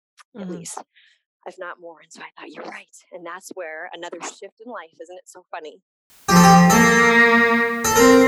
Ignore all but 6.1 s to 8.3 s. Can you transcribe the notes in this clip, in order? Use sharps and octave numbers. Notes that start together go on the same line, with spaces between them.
F3 G4
A4
G4
A#3 A4
A4
C4 A#4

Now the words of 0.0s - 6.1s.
Mm-hmm. At least, if not more. And so I thought, you're right. And that's where another shift in life, isn't it so funny